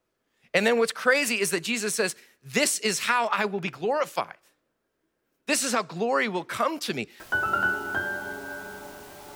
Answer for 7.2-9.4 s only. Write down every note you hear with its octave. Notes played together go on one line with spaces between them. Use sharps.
F#6
E6
F6
F#6
G6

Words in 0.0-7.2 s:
And then what's crazy is that Jesus says, This is how I will be glorified. This is how glory will come to me.